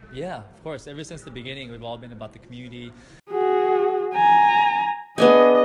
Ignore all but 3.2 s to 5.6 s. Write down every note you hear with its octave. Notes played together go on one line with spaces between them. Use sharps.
F#4 G#4
G#5 A#5
B3 D4 G#4 D#5 G#5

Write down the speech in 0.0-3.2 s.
Yeah, of course. Ever since the beginning, we've all been about the community.